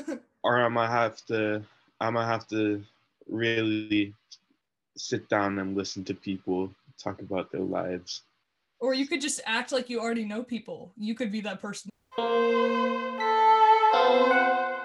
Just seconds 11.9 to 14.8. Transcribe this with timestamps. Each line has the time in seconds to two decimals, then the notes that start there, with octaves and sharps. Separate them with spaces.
12.18 A#3 C5
13.20 A4 B6
13.93 B3 C4 F4 C5
14.31 F#5